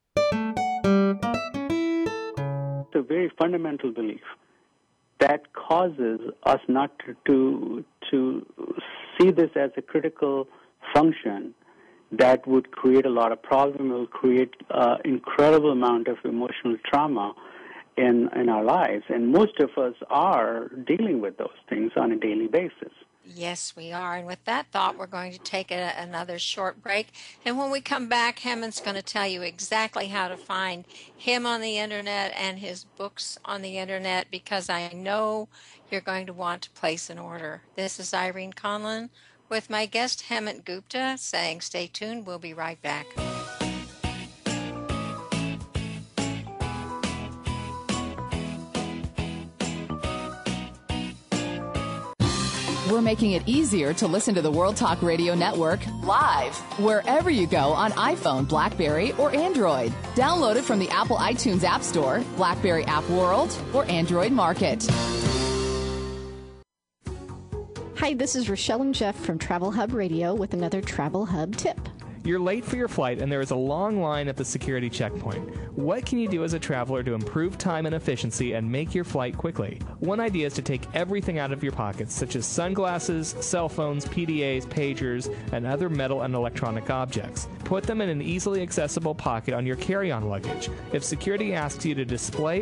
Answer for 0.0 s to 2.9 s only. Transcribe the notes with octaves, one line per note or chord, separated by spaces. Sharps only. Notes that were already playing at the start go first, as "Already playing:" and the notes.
D5
A3
F#5
G3
A#3
E5
C#4
E4
A4
C#3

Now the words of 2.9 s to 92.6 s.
a very fundamental belief that causes us not to, to, see this as a critical function that would create a lot of problem, It will create uh, incredible amount of emotional trauma in, in our lives. And most of us are dealing with those things on a daily basis. Yes, we are. And with that thought, we're going to take a, another short break. And when we come back, Hemant's going to tell you exactly how to find him on the internet and his books on the internet because I know you're going to want to place an order. This is Irene Conlon with my guest Hemant Gupta saying stay tuned. We'll be right back. We're making it easier to listen to the World Talk Radio Network live wherever you go on iPhone, Blackberry, or Android. Download it from the Apple iTunes App Store, Blackberry App World, or Android Market. Hi, this is Rochelle and Jeff from Travel Hub Radio with another Travel Hub tip. You're late for your flight and there is a long line at the security checkpoint. What can you do as a traveler to improve time and efficiency and make your flight quickly? One idea is to take everything out of your pockets, such as sunglasses, cell phones, PDAs, pagers, and other metal and electronic objects. Put them in an easily accessible pocket on your carry on luggage. If security asks you to display